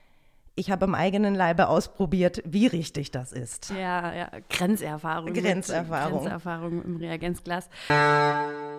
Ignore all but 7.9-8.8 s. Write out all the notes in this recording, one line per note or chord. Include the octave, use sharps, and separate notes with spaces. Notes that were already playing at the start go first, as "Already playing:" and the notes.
Already playing: D3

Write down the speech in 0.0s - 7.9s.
ich habe im eigenen Leibe ausprobiert, wie richtig das ist. Ja, ja, Grenzerfahrung. Grenzerfahrung. Grenzerfahrung im Reagenzglas.